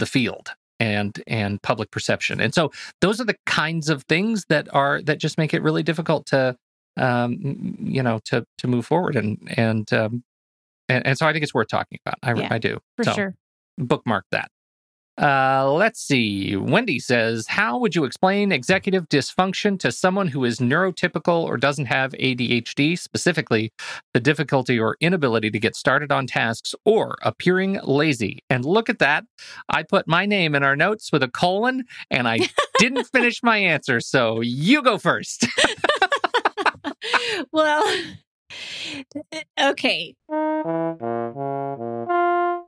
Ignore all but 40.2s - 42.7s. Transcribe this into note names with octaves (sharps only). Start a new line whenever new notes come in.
D#4
E3
A#2
C#3
A#2
F4